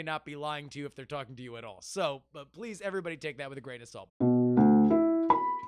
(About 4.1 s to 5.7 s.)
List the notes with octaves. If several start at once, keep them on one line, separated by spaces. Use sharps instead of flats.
B2
D2
E4
B5